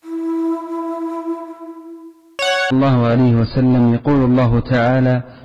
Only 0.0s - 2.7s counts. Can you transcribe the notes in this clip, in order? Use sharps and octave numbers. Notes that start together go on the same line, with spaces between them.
E4
C#5 F#5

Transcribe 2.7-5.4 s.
الله عليه وسلم يقول الله تعالى